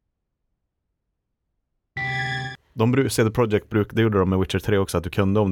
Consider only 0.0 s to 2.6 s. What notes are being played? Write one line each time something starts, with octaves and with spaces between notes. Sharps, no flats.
D2 C3 G4 G#6 A6 B6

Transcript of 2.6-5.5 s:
De, CD Projekt bruk, det gjorde de med Witcher 3 också, att du kunde om